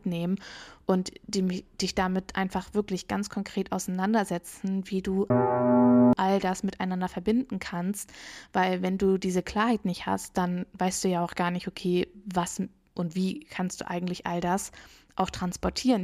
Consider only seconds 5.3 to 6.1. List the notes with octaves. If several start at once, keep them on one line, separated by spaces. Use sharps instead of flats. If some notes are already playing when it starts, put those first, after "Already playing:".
Already playing: B2 G4